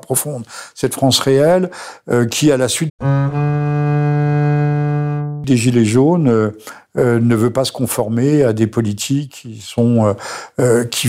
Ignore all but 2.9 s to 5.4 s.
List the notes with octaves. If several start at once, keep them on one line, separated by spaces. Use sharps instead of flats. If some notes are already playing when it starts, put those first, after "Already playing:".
C#3
D3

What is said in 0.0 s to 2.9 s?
profonde, cette France réelle qui, à la suite